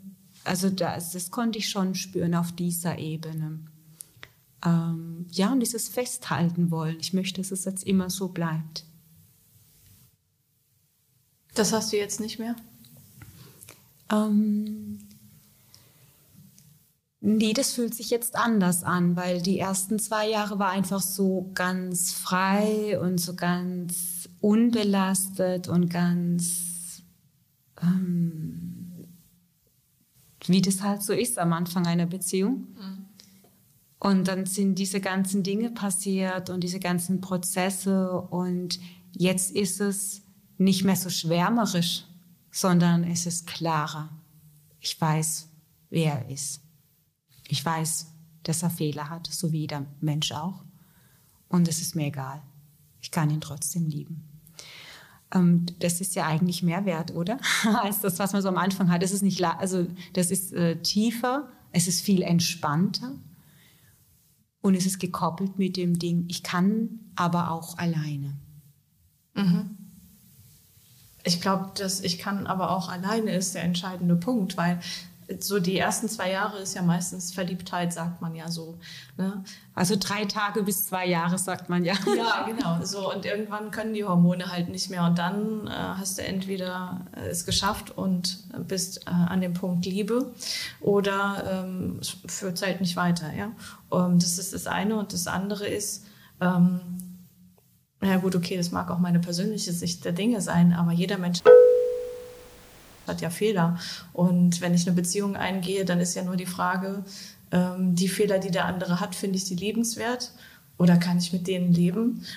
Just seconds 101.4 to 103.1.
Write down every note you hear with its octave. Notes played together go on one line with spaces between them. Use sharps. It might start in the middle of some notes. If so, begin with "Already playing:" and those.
A4 B4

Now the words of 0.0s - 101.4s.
also das, das konnte ich schon spüren auf dieser Ebene. Ähm, ja, und dieses Festhalten wollen. Ich möchte, dass es jetzt immer so bleibt. Das hast du jetzt nicht mehr? Ähm, Nee, das fühlt sich jetzt anders an, weil die ersten zwei Jahre war einfach so ganz frei und so ganz unbelastet und ganz, ähm, wie das halt so ist am Anfang einer Beziehung. Mhm. Und dann sind diese ganzen Dinge passiert und diese ganzen Prozesse und jetzt ist es nicht mehr so schwärmerisch, sondern es ist klarer. Ich weiß, wer er ist. Ich weiß, dass er Fehler hat, so wie jeder Mensch auch. Und es ist mir egal. Ich kann ihn trotzdem lieben. Ähm, das ist ja eigentlich mehr wert, oder? Als das, was man so am Anfang hat. Das ist nicht, also das ist äh, tiefer, es ist viel entspannter und es ist gekoppelt mit dem Ding, ich kann aber auch alleine. Mhm. Ich glaube, dass ich kann aber auch alleine ist der entscheidende Punkt, weil so die ersten zwei Jahre ist ja meistens Verliebtheit, sagt man ja so. Ne? Also drei Tage bis zwei Jahre, sagt man ja. Ja, genau. So, und irgendwann können die Hormone halt nicht mehr. Und dann äh, hast du entweder äh, es geschafft und bist äh, an dem Punkt Liebe oder ähm, es führt halt nicht weiter. Ja? Und das ist das eine. Und das andere ist, ähm, ja gut, okay, das mag auch meine persönliche Sicht der Dinge sein, aber jeder Mensch